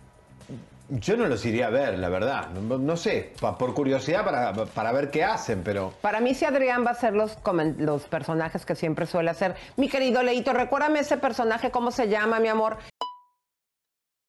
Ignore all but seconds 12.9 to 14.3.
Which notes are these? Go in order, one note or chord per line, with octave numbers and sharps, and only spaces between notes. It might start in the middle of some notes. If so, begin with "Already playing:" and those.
B5